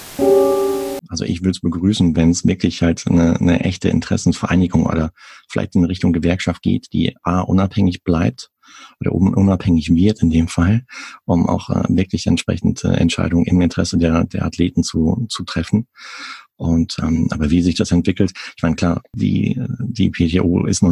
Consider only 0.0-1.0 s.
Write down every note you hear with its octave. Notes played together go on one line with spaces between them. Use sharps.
C#4 D4 G4 G#4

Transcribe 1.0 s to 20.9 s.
Also ich würde es begrüßen, wenn es wirklich halt eine, eine echte Interessensvereinigung oder vielleicht in Richtung Gewerkschaft geht, die A, unabhängig bleibt oder unabhängig wird in dem Fall, um auch äh, wirklich entsprechende Entscheidungen im Interesse der, der Athleten zu, zu treffen. Und ähm, aber wie sich das entwickelt, ich meine klar, die die PTO ist noch